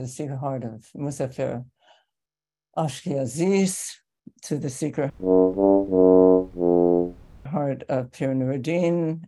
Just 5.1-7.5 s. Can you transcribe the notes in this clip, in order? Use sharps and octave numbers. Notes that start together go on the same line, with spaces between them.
F#2
G2
F#2
F2